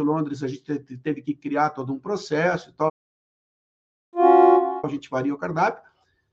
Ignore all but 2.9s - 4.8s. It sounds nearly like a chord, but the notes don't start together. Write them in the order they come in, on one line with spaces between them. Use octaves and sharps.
F4 F#4 C#4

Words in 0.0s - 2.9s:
Londres a gente teve que criar todo um processo e tal.